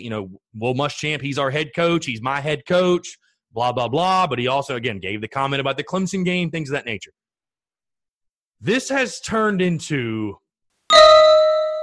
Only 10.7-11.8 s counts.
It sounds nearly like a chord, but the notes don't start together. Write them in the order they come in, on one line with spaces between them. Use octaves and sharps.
D#6 E5 D#5 E6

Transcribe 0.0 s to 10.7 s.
you know, Will Muschamp, he's our head coach, he's my head coach, blah, blah, blah. But he also, again, gave the comment about the Clemson game, things of that nature. This has turned into,